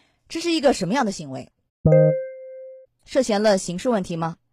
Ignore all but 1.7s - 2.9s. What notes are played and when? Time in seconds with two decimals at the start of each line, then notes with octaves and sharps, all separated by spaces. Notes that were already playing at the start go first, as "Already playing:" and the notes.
1.85 D#3
1.92 C5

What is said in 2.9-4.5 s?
涉嫌了刑事问题吗？